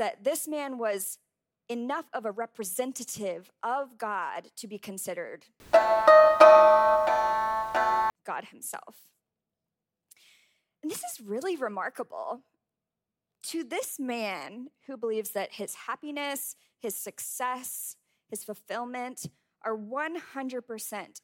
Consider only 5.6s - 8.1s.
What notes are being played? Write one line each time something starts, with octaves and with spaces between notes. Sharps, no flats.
B2 A3 E5
D#5
B2 A3 D#5
B2 A3
B2 A3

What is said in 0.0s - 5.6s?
that this man was enough of a representative of God to be considered